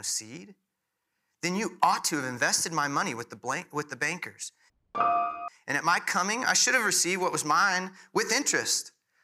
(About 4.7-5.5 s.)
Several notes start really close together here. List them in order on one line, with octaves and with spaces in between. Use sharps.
D6 F5 D#6